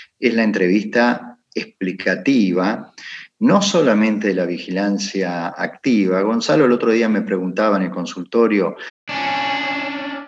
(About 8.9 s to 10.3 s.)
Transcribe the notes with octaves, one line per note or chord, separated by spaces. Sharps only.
C#4 D4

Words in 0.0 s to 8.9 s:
es la entrevista explicativa no solamente de la vigilancia activa. Gonzalo el otro día me preguntaba en el consultorio